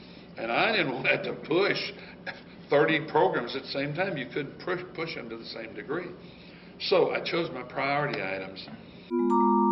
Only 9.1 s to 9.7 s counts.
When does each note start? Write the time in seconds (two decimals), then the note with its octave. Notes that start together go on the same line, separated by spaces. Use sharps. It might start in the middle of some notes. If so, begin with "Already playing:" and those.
Already playing: B3 F4
9.19 G#3
9.30 A#5 D6
9.40 G#3